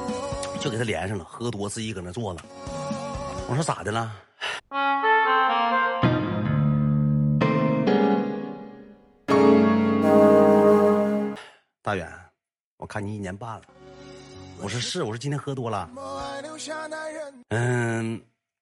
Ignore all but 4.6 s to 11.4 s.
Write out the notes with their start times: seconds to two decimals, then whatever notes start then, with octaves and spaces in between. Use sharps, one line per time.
4.72 C#4
5.03 A4
5.26 C4
5.48 A#3
5.71 C5
6.03 B2 F3 D#4
6.23 G#2
6.46 D2
7.41 C3 D#3 A3 A#3 C5
7.87 G3 G#3 A#3 B3 C#4 G#4
9.28 G2 C#3 A3 D#4 G#4 C#6
10.04 D#3 G#3